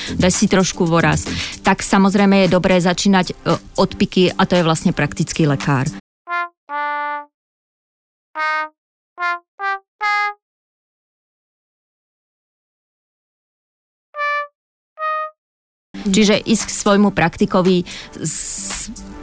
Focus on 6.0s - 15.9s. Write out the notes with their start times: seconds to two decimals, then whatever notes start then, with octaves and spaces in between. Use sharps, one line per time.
6.30 F4
6.71 D4
8.37 D#4
9.20 F4
9.61 G4
10.02 G#4
14.17 D5
15.00 D#5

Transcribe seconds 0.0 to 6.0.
dať si trošku voraz, tak samozrejme je dobré začínať e, odpiky a to je vlastne praktický lekár.